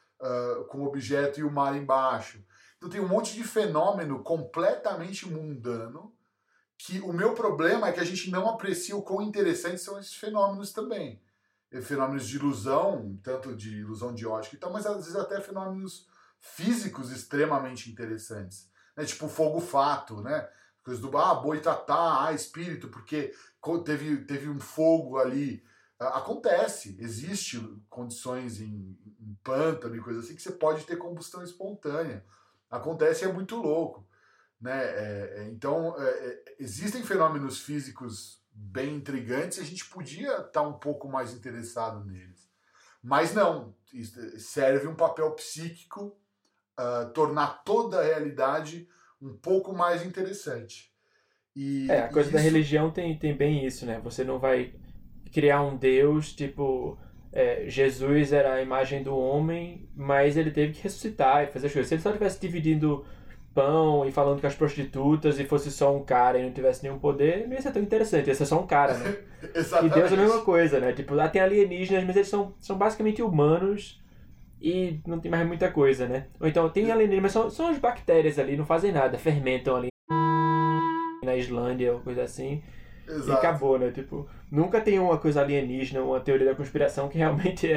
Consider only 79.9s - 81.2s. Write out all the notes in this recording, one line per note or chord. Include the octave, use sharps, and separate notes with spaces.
D#3 E4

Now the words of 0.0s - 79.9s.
uh, com o objeto e o mar embaixo. Então tem um monte de fenômeno completamente mundano que o meu problema é que a gente não aprecia o quão interessantes são esses fenômenos também. Fenômenos de ilusão, tanto de ilusão de ótica e tal, mas às vezes até fenômenos físicos extremamente interessantes. Né? Tipo fogo-fato, né? Coisa do ah, boitatá, ah, espírito, porque teve, teve um fogo ali Acontece, existe condições em, em pântano e coisa assim que você pode ter combustão espontânea. Acontece e é muito louco. Né? É, é, então, é, é existem fenômenos físicos bem intrigantes e a gente podia estar tá um pouco mais interessado neles. Mas não, serve um papel psíquico uh, tornar toda a realidade um pouco mais interessante. E, é, a coisa isso... da religião tem, tem bem isso, né? Você não vai criar um Deus, tipo, é, Jesus era a imagem do homem, mas ele teve que ressuscitar e fazer as coisas. Se ele só estivesse dividindo pão e falando com as prostitutas e fosse só um cara e não tivesse nenhum poder, não ia ser tão interessante, ia ser só um cara, né? e Deus é a mesma coisa, né? Tipo, lá tem alienígenas, mas eles são, são basicamente humanos e não tem mais muita coisa, né? Ou então tem alienígenas, mas são, são as bactérias ali, não fazem nada, fermentam ali